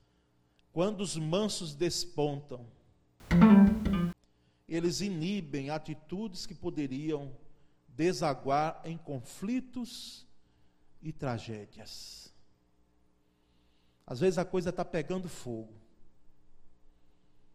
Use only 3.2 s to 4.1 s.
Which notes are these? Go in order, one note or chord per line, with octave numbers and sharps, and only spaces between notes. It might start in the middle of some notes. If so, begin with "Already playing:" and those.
F3
A3
G3
A3
G3
F3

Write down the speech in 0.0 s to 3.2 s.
quando os mansos despontam,